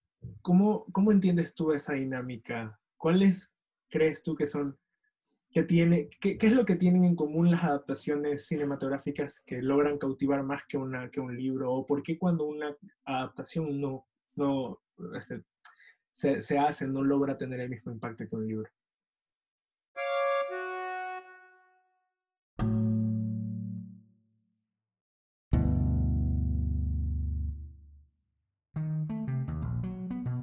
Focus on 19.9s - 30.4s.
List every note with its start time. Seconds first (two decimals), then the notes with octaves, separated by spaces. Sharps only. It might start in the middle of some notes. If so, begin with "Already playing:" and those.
19.97 C#5 F5 D6
20.51 F#4
22.59 A2 F#3
25.53 D2 G2 B2 E3
28.76 D#3
29.10 A3
29.27 C3
29.48 D#2
29.62 A#1
29.83 F#3
30.11 B3
30.26 B2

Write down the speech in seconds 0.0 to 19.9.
¿Cómo, ¿Cómo entiendes tú esa dinámica ¿cuáles crees tú que son, que tiene, qué, es lo que tienen en común las adaptaciones cinematográficas que logran cautivar más que, una, que un libro? ¿O por qué cuando una adaptación no, no este, se, se hace, no logra tener el mismo impacto que un libro?